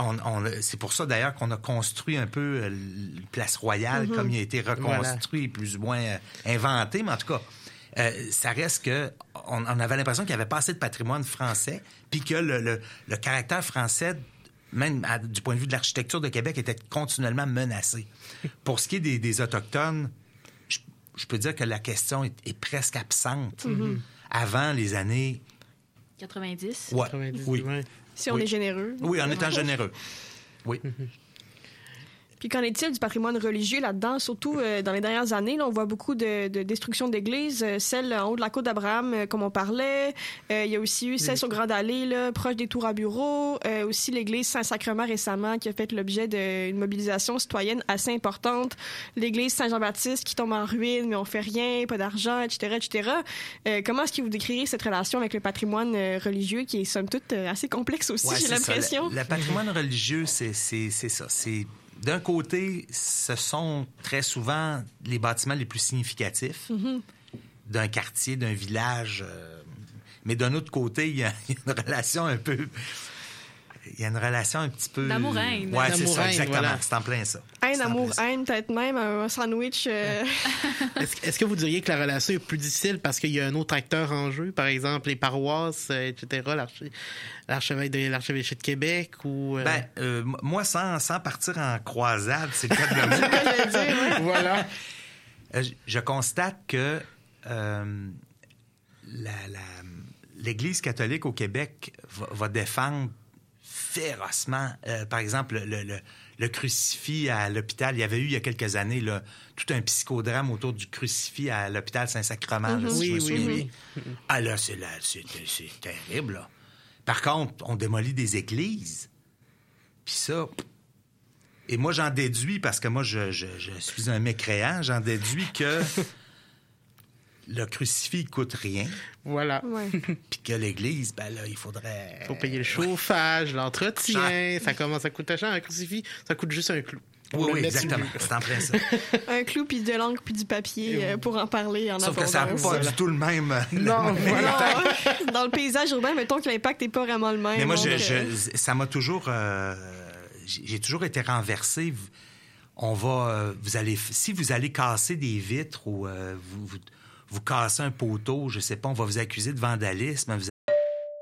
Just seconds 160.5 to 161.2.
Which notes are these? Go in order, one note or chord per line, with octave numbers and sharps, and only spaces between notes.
D5